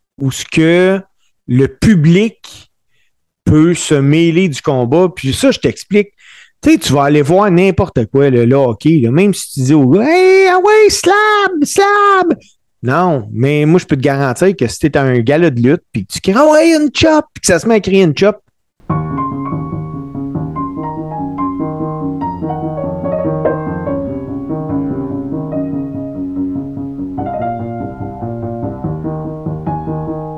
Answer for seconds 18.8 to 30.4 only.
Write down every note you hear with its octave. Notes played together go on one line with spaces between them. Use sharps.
D#2 C#6
C#3
C6
C#3
C#6
D#2
D#2
C#3
C#3
D#2
F#2 C6
D#3
A#5
D#3
G#5
F#2
F#2 C6
D#3
D#3
F#2
F2 A#5
D#3
F#5
D#3
C#5
F2
F2 C#5
D#5
C#5
D#3
D#3 C5
F2
C#2 C#5
C3
C#2
D#3
C#2
C3
C#2
D#3
F#2 D#5
C#3
C#3
F#2
F#2
C#3
C#3
F#2
C2 F#5
F5
D#5
A#2 F5
A#2
C2
C2
A#2
A#2
C2
D#2
D#3
D#3
D#2
D#2 G#5
D#3
D#3